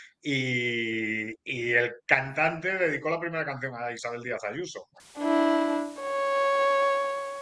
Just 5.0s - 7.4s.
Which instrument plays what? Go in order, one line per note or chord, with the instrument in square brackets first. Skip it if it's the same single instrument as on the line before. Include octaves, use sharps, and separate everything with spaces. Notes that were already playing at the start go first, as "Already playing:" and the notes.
[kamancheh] D4 E4
C#5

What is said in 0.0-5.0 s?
y, el cantante dedicó la primera canción a Isabel Díaz Ayuso.